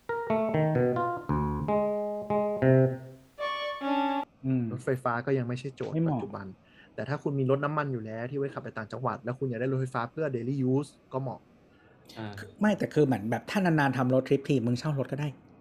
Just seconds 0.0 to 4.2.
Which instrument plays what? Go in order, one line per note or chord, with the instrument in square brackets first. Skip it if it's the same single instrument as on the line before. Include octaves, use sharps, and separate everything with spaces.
[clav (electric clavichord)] A#4
A3
D#3
B2
F4
D2
G#3
G#3
C3
[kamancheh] D5 C#6
C#4 D4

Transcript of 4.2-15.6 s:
อืมๆรถไฟฟ้าก็ยังไม่ใช่โจทย์ไม่เหปัมาะจจุบัน แต่ถ้าคุณมีรถน้ำมันอยู่แล้วที่ไว้ขับไปต่างจังหวัด แล้วคุณอยากได้รถไฟฟ้าเพื่อ daily use ก็เหมาะ ไม่แต่คือเหมือนแบบถ้านานๆทำโรดทริปทีมึงเช่ารถก็ได้